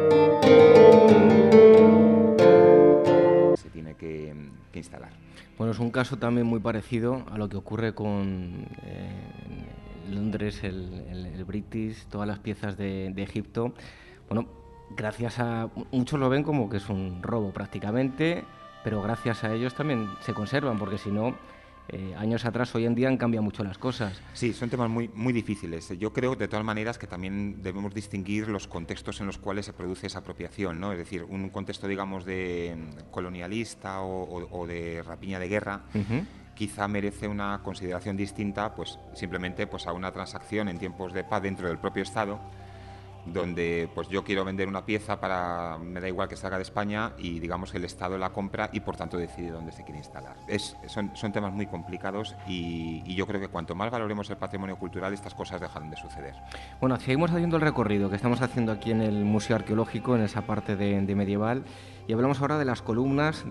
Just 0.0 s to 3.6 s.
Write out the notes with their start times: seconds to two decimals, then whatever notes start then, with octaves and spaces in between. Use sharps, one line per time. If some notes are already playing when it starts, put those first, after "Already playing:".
Already playing: G2 D#3
0.11 D4
0.42 G2 D#3 C4
0.59 B3
0.75 A3
0.92 A3
1.08 G2 D#3 G#3
1.30 G3
1.52 A3
1.74 G2 D#3
2.39 G2 D3 F3
3.05 G2 D3 F3